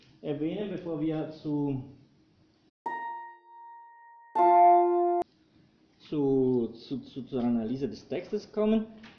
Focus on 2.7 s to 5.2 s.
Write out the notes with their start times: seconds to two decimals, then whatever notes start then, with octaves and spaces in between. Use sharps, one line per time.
2.86 A#5
4.35 F4 F5 A5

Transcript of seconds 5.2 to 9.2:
zu, zu, zu, zur Analyse des Textes kommen.